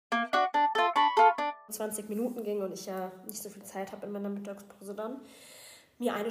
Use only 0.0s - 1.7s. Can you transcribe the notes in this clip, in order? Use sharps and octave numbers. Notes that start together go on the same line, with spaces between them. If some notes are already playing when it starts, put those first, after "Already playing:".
A#3
D4 F#4
D4
F4 A4
D4 B5 C#6
F4 A4
D4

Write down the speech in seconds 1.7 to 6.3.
20 Minuten ging und ich ja nicht so viel Zeit habe in meiner Mittagspause dann, mir eine